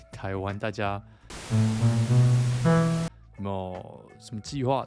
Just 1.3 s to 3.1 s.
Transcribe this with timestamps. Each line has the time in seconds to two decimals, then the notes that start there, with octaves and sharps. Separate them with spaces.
1.50 A2
1.79 A#2
2.08 B2
2.65 E3